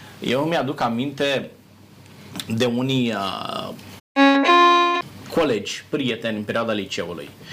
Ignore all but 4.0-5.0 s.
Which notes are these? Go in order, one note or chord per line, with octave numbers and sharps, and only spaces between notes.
C#4
F4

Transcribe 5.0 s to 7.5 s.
colegi, prieteni în perioada liceului